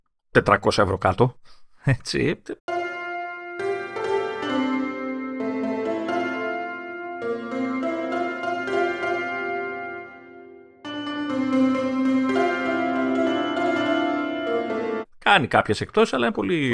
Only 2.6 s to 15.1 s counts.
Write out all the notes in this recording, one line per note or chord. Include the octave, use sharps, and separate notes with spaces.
F4
G4
A4
G4
D4
C4
A3
A3
E4
F4
A#3
C4
E4
F4
F4
G4
F4
F4
D4
D4
C4
C4
C4
C4
G4
F4
E4
E4
E4
D4
F4
E4
D4
E4
A#3
A3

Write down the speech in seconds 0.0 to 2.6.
400 ευρώ κάτω. Έτσι,